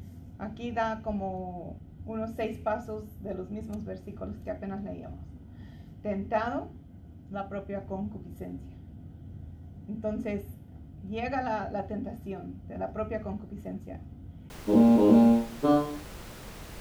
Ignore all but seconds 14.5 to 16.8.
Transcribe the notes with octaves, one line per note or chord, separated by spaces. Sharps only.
G#2
A#2
G#2
A#2
D3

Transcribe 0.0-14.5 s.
aquí da como unos seis pasos de los mismos versículos que apenas leíamos. Tentado, la propia concupiscencia. Entonces, llega la, la tentación de la propia concupiscencia.